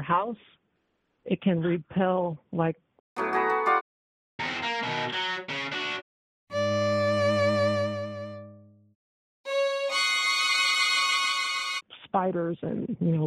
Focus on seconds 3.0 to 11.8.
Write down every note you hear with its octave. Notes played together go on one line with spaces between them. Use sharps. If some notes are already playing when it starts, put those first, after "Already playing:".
A2 F#3 B3
F#4 G#4 A#5 B5
B3
F4 G4 D5 F#5
E2 C4
A#3
B2 D#3
F#3
C#3
D4 F#4
G#2 D5
C#5
C#6 D#6 F#6 C7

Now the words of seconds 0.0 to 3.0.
house, it can repel like